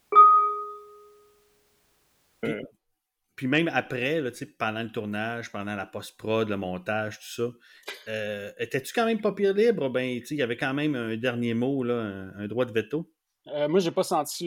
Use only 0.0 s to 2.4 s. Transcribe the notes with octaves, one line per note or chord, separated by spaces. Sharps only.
G#4 D#6